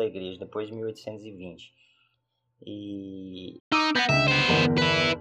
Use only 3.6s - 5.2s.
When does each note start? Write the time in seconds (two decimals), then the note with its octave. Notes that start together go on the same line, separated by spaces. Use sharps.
3.72 D#4 D6 E6
3.95 B3 F#5 G6 A#6 B6
4.09 C#2 D3 E5
4.28 B3 C5
4.48 G1 E2 A#4
4.78 E4 B4